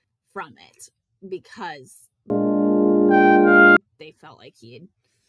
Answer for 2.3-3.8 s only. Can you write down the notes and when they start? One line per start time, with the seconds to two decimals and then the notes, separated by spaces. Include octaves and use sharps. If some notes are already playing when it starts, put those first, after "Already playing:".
Already playing: A#2 G#3 D4 F4
3.09 G5
3.44 F5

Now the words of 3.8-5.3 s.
they felt like he had